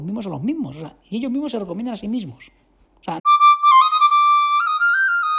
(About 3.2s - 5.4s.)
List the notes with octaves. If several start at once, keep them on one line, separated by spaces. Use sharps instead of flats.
D6
D6
D6
C6
D#6
D#6
D6
D6
F6
D#6
F6
G6
F6
D#6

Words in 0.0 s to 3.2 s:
mismos a los mismos. O sea, y ellos mismos se recomiendan a sí mismos. O sea,